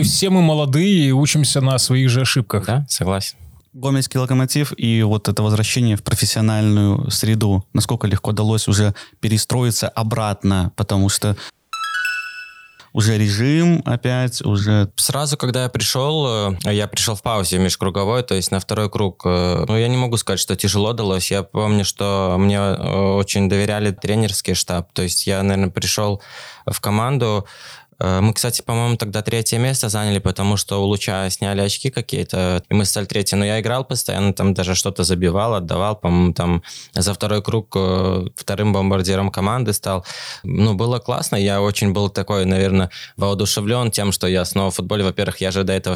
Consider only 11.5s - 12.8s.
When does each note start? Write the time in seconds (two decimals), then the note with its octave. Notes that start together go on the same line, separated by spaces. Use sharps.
11.73 E6
11.84 G#6
11.94 F#6
12.05 E7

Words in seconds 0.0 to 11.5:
все мы молодые и учимся на своих же ошибках. Да, согласен. Гомельский локомотив и вот это возвращение в профессиональную среду, насколько легко удалось уже перестроиться обратно, потому что